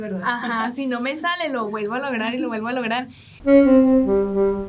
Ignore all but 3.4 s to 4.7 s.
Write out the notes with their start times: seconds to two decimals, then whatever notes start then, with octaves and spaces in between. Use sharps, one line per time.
3.47 C#4
3.66 C4
3.85 C4
4.03 G3
4.32 G3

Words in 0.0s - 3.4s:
ajá, si no me sale, lo vuelvo a lograr y lo vuelvo a lograr.